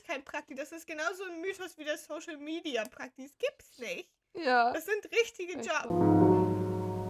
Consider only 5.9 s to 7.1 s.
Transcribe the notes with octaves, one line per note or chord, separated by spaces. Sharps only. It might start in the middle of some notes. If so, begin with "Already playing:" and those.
Already playing: G#2 F3 G#3 B3
G#2
F#3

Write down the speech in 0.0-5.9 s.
kein Prakti. Das ist genauso ein Mythos wie das Social Media Prakti. Das gibt's nicht. ja. Das sind richtige Echt Jobs. so.